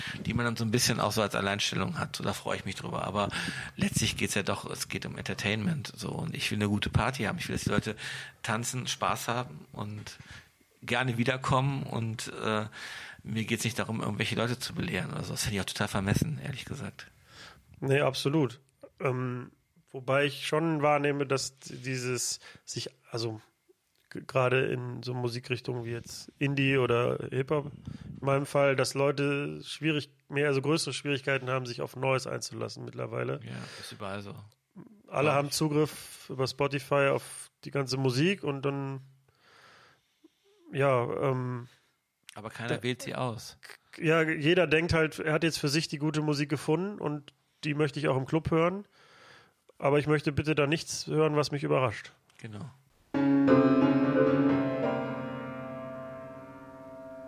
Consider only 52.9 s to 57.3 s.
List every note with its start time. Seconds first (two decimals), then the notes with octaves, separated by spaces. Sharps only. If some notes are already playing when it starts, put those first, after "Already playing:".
53.14 C#3 C#4 D#4
53.48 C3 C4 F#4 A4 C5
53.81 C#3 C#4 D#4
54.04 D3 D4
54.16 F#4 A4 C5
54.27 C#3 C#4
54.49 C3 C4 A#4
54.83 A#3 D5 G5 B5